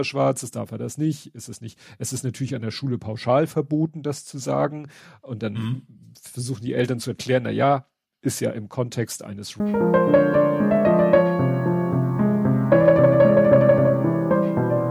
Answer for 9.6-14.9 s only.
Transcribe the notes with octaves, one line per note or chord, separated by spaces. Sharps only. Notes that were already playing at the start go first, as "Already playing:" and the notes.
Already playing: G#3
A#4
F3
C5
D3
C#5
D3 D5
G#3
E5
F3 D#5
D5
F3 C#5
C3
F3
C3
G#3
C3
E3 C#5
D5
C#5
C3 D5
C#5
D5
C#5
G#3 D5
C#5
D5
C3 C#5
D5
C#5
C3 D5
C#5
E3
G3 C5
B2
D5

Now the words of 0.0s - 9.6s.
schwarz ist, darf er das nicht, ist es nicht. Es ist natürlich an der Schule pauschal verboten, das zu sagen. Und dann mhm. versuchen die Eltern zu erklären, na ja, ist ja im Kontext eines